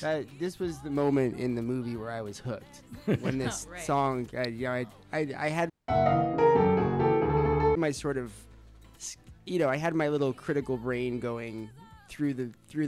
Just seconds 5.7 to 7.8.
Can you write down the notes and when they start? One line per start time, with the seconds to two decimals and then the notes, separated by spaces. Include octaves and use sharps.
5.88 F#1 E5 F#5
6.06 D#5 F5
6.11 E3
6.33 C#3
6.38 G#4 A#4
6.55 F#2 G4 A4
6.77 F#1 F#4 G#4
6.99 E3 G4 A4
7.22 D2 G#4
7.30 A4
7.37 G#4
7.45 D2 A4
7.52 G#4
7.60 A4